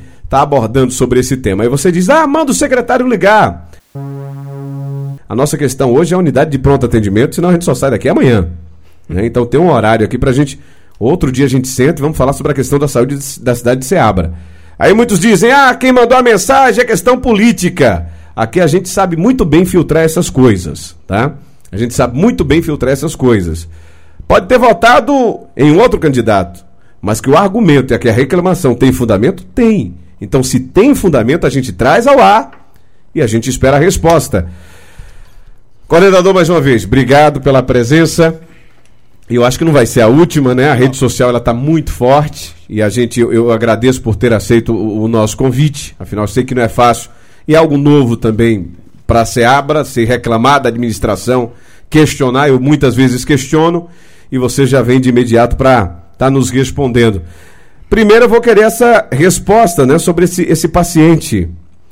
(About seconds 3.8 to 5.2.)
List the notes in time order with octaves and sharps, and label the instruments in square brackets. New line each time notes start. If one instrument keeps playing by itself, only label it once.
[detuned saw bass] C#3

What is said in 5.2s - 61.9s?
A nossa questão hoje é a unidade de pronto atendimento, senão a gente só sai daqui amanhã. Né? Então tem um horário aqui para a gente. Outro dia a gente senta e vamos falar sobre a questão da saúde da cidade de Ceabra. Aí muitos dizem, ah, quem mandou a mensagem é questão política. Aqui a gente sabe muito bem filtrar essas coisas, tá? A gente sabe muito bem filtrar essas coisas. Pode ter votado em um outro candidato, mas que o argumento é que a reclamação tem fundamento? Tem. Então, se tem fundamento, a gente traz ao ar e a gente espera a resposta. Coordenador, mais uma vez, obrigado pela presença. Eu acho que não vai ser a última, né? A rede social ela está muito forte e a gente eu, agradeço por ter aceito o, o, nosso convite. Afinal, sei que não é fácil e é algo novo também para a Seabra, se reclamar da administração, questionar. Eu muitas vezes questiono e você já vem de imediato para está nos respondendo. Primeiro eu vou querer essa resposta né, sobre esse, esse paciente.